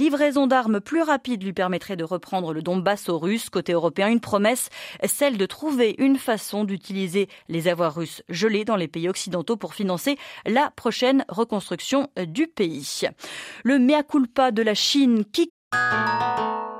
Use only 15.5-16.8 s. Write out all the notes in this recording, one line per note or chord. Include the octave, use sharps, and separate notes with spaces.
B2 D#6 F#6 G#6
A#2 A3 D5
A#5
B3
A3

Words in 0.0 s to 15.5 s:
livraisons d'armes plus rapides lui permettraient de reprendre le Donbass aux Russes. Côté européen, une promesse, celle de trouver une façon d'utiliser les avoirs russes gelés dans les pays occidentaux pour financer la prochaine reconstruction du pays. Le mea culpa de la Chine qui